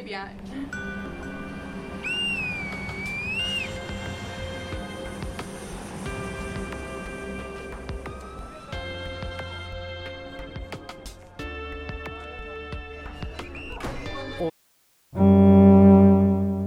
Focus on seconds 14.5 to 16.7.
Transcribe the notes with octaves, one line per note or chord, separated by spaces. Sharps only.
F#2 G3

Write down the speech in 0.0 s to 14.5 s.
bien. On